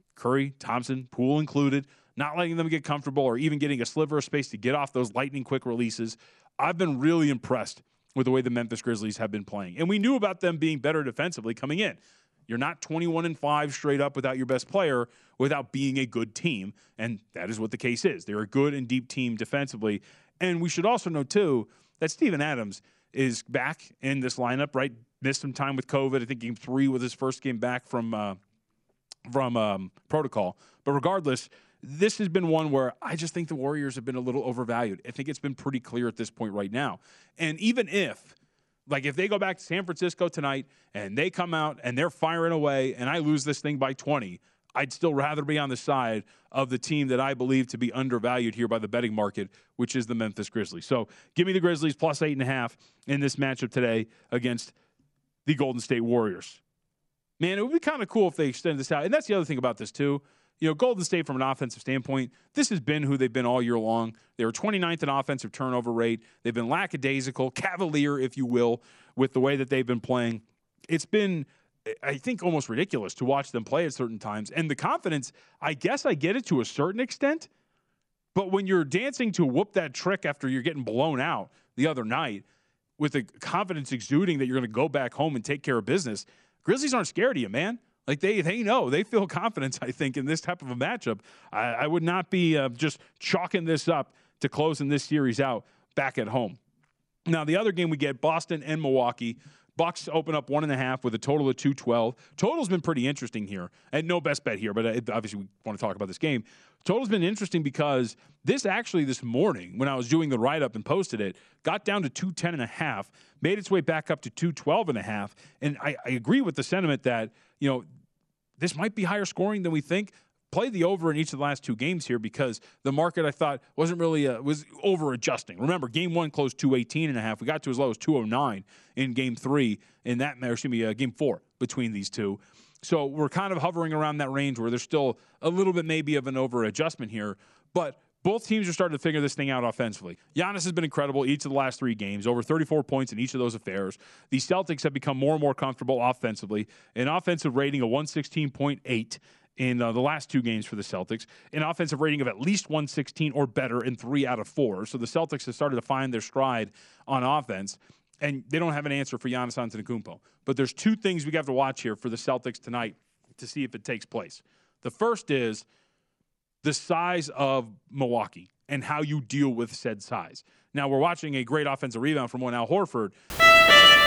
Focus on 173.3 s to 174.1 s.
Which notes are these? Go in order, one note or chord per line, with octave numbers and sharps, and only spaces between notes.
E5
D5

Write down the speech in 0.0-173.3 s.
Curry, Thompson, Poole included, not letting them get comfortable or even getting a sliver of space to get off those lightning quick releases. I've been really impressed with the way the Memphis Grizzlies have been playing. And we knew about them being better defensively coming in. You're not 21 and 5 straight up without your best player without being a good team. And that is what the case is. They're a good and deep team defensively. And we should also know, too, that Steven Adams is back in this lineup, right? Missed some time with COVID. I think game three was his first game back from, uh, from um, protocol. But regardless, this has been one where I just think the Warriors have been a little overvalued. I think it's been pretty clear at this point right now. And even if like if they go back to San Francisco tonight and they come out and they're firing away and I lose this thing by 20, I'd still rather be on the side of the team that I believe to be undervalued here by the betting market, which is the Memphis Grizzlies. So give me the Grizzlies plus eight and a half in this matchup today against the Golden State Warriors. Man, it would be kind of cool if they extend this out. And that's the other thing about this, too you know, Golden State from an offensive standpoint, this has been who they've been all year long. They were 29th in offensive turnover rate. They've been lackadaisical, cavalier, if you will, with the way that they've been playing. It's been, I think, almost ridiculous to watch them play at certain times. And the confidence, I guess I get it to a certain extent, But when you're dancing to whoop that trick after you're getting blown out the other night with the confidence exuding that you're going to go back home and take care of business, Grizzlies aren't scared of you, man. Like they they know they feel confidence. I think in this type of a matchup, I, I would not be uh, just chalking this up to closing this series out back at home. Now the other game we get Boston and Milwaukee. Bucks open up one and a half with a total of 212. Total's been pretty interesting here. And no best bet here, but uh, obviously we want to talk about this game. Total's been interesting because this actually this morning, when I was doing the write up and posted it, got down to 210 and a half, made its way back up to 212 and a half. And I, I agree with the sentiment that, you know, this might be higher scoring than we think play the over in each of the last two games here because the market I thought wasn't really uh, was over adjusting. Remember, game one closed 218 and a half. We got to as low as 209 in game three in that excuse me, uh, game four between these two. So we're kind of hovering around that range where there's still a little bit maybe of an over adjustment here, but both teams are starting to figure this thing out offensively. Giannis has been incredible each of the last three games, over 34 points in each of those affairs. The Celtics have become more and more comfortable offensively, an offensive rating of 116.8 in uh, the last two games for the Celtics, an offensive rating of at least 116 or better in three out of four. So the Celtics have started to find their stride on offense, and they don't have an answer for Giannis Antetokounmpo. But there's two things we have to watch here for the Celtics tonight to see if it takes place. The first is the size of Milwaukee and how you deal with said size. Now, we're watching a great offensive rebound from one Al Horford,